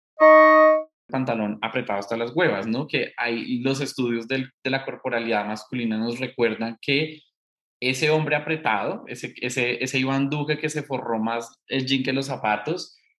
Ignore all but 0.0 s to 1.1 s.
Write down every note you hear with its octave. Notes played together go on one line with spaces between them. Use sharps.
D#4 D#5 C#6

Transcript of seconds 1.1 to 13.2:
pantalón apretado hasta las huevas, ¿no? Que hay los estudios de la corporalidad masculina nos recuerdan que ese hombre apretado, ese, ese, ese Iván Duque que se forró más el jean que los zapatos,